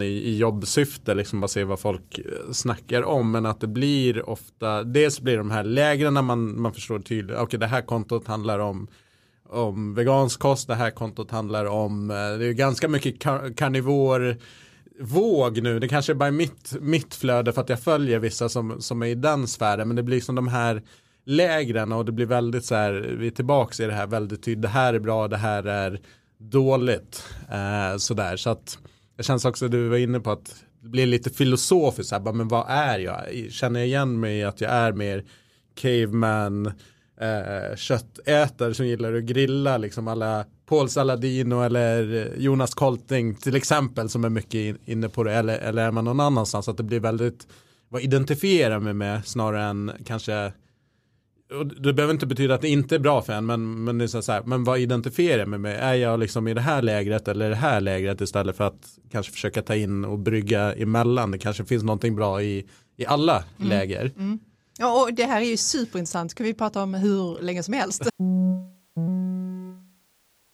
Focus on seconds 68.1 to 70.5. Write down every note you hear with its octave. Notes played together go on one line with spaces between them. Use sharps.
F#3
E3
F#3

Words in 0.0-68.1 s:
i, i jobbsyfte, liksom bara se vad folk eh, snackar om, men att det blir ofta, dels blir de här lägren när man, man förstår tydligt, okej okay, det här kontot handlar om om vegansk kost, det här kontot handlar om, eh, det är ganska mycket karnivor våg nu, det kanske är bara mitt, mitt flöde för att jag följer vissa som, som är i den sfären, men det blir som de här lägren och det blir väldigt så här, vi är tillbaka i det här väldigt tydligt, det här är bra, det här är dåligt. Eh, sådär, så att det känns också, du var inne på att det blir lite filosofiskt, så här, men vad är jag? Känner jag igen mig i att jag är mer caveman, eh, köttätare som gillar att grilla liksom alla Paul Saladino eller Jonas Kolting till exempel som är mycket inne på det eller, eller är man någon annanstans att det blir väldigt vad identifierar mig med snarare än kanske det behöver inte betyda att det inte är bra för en, men, men, det är så här, men vad identifierar jag mig med? Är jag liksom i det här lägret eller det här lägret istället för att kanske försöka ta in och brygga emellan? Det kanske finns någonting bra i, i alla mm. läger. Mm. Ja, och det här är ju superintressant, kan vi prata om hur länge som helst.